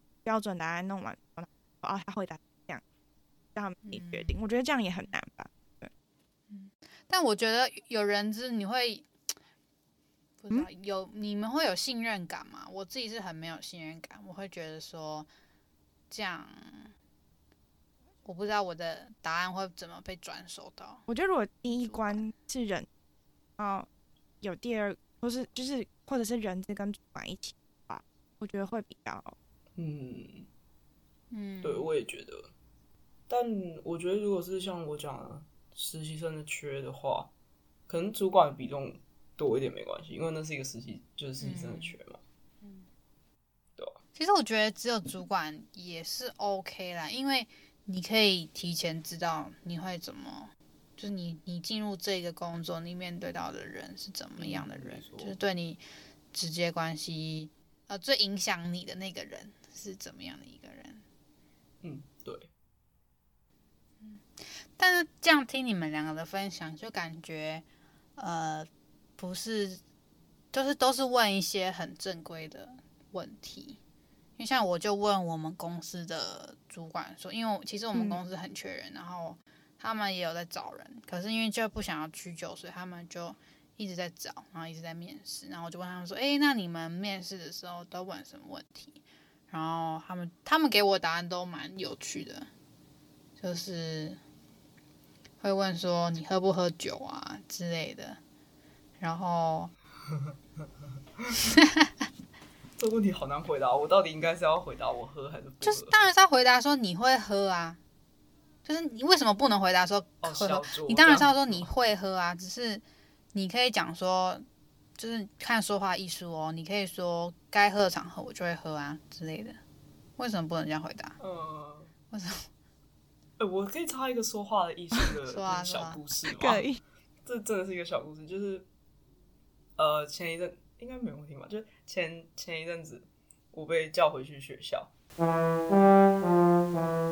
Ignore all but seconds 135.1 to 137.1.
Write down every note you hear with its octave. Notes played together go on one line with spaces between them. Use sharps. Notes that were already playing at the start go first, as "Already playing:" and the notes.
E3
G3
F3
E3